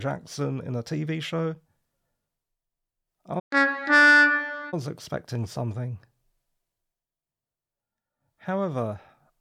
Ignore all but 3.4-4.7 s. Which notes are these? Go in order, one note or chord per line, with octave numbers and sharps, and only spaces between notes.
C#4
D4